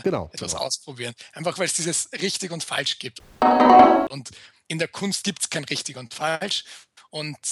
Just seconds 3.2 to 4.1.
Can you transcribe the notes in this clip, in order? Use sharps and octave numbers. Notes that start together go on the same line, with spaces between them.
B3 D#4
C#4
B3 D#4
F#4
C#4 E4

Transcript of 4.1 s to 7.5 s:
Und in der Kunst gibt es kein richtig und falsch. Und